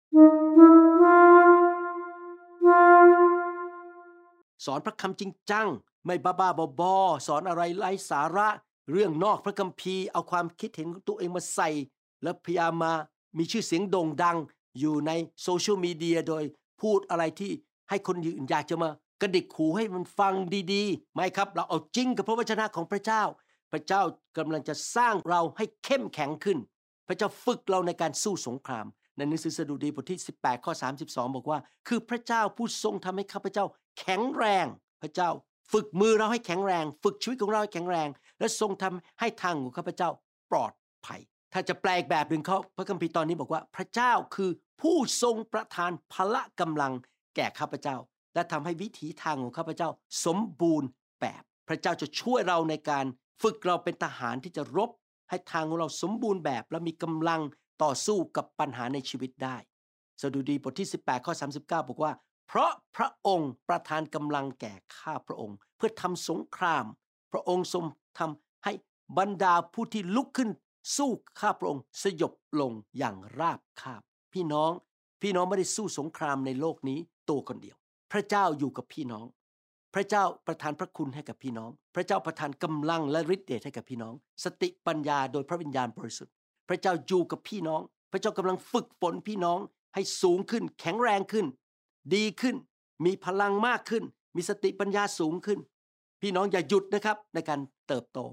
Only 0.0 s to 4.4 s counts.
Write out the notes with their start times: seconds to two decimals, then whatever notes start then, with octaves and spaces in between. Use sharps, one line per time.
0.13 D#4
0.55 E4
0.96 F4
2.62 F4